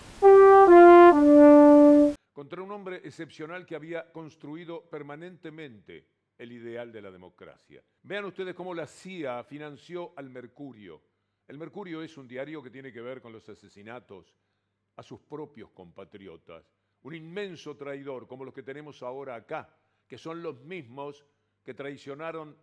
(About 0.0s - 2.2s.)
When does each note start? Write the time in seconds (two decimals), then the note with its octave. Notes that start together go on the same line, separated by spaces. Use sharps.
0.23 G4
0.67 F4
1.12 D4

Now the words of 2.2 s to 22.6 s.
contra un hombre excepcional que había construido permanentemente el ideal de la democracia. Vean ustedes cómo la CIA financió al Mercurio. El Mercurio es un diario que tiene que ver con los asesinatos a sus propios compatriotas. Un inmenso traidor como los que tenemos ahora acá, que son los mismos que traicionaron